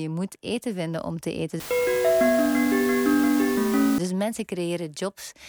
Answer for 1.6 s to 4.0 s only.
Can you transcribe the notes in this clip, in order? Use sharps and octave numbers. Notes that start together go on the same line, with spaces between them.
B4
F#4
E5
B3
D4
B3
G4
B3
D4
B3
G4
A3
C#4